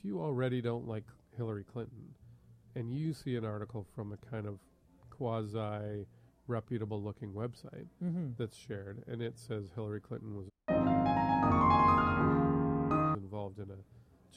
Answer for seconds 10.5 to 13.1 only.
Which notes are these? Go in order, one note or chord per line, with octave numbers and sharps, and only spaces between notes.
G#1 F#2 F3 C4 D#4 D#5
F5
G#5
A#5
G#5
F#1 F2 D#3 A#3 D#6
C#6
C6
G#5
C6
D#6
F6
D#6
D#2 C#3 F3
D#3 D#6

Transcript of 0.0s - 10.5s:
you already don't like Hillary Clinton and you see an article from a kind of quasi reputable looking website mm-hmm. that's shared and it says Hillary Clinton was